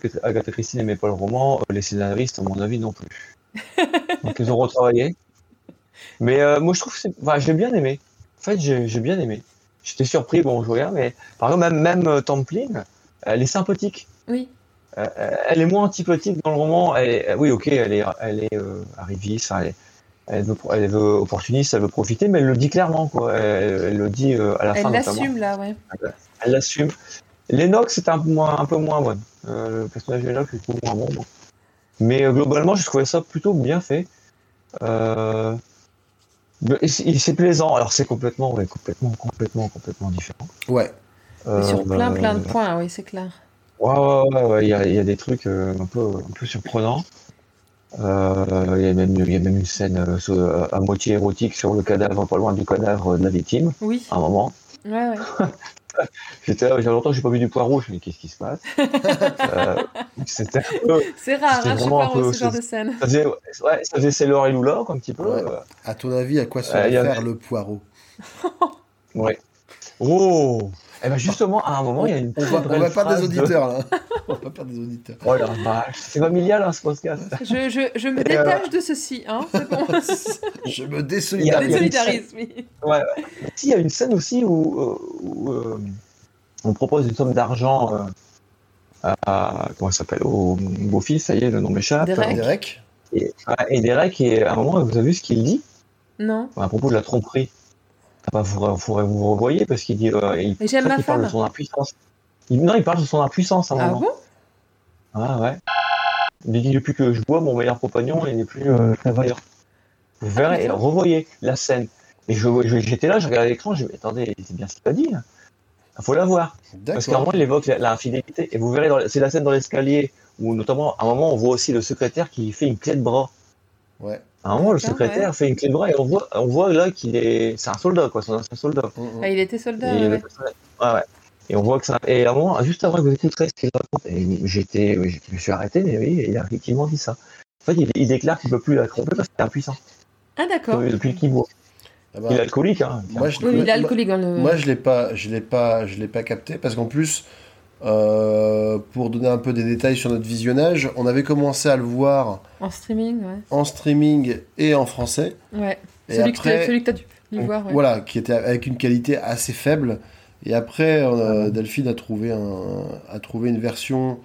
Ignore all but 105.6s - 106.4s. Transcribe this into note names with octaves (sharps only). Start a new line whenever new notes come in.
F5 G5 G#5 C6 E6 F#6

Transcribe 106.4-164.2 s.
Il dit depuis que je bois, mon meilleur compagnon, il n'est plus euh, prévoyant. Vous verrez, et revoyez la scène. Et je, je- j'étais là, je regardais l'écran, je me dis, mais attendez, c'est bien ce qu'il a dit. là. Il faut la voir. Parce qu'à un moment, il évoque la- l'infidélité. Et vous verrez, dans la- c'est la scène dans l'escalier où, notamment, à un moment, on voit aussi le secrétaire qui fait une clé de bras. Ouais. À un moment, le secrétaire fait une clé de bras et on voit, on voit là qu'il est, c'est un soldat, quoi, c'est un ancien soldat. Mm, mm. Ah, Il était soldat, Et, ouais. ouais, ouais. Et on voit que ça. Et à un moment, juste avant que vous écouterez ce qu'il raconte, et j'étais, je me suis arrêté, mais oui, il a effectivement dit ça. En fait, il, il déclare qu'il peut plus la tromper parce qu'il est impuissant. Ah d'accord. Depuis depuis qu'il boit. Ah bah, Il est alcoolique, hein. moi, je, Oui, il est moi- alcoolique le... Moi, je l'ai pas, je l'ai pas, je l'ai pas capté parce qu'en plus, euh, pour donner un peu des détails sur notre visionnage, on avait commencé à le voir En streaming, ouais. en streaming et en français. Ouais. Et Celui, que après- t'as- celui que t'as dû dû voir, ouais. Voilà, qui était avec une qualité assez faible. Et après, euh, Delphine a trouvé un, a trouvé une version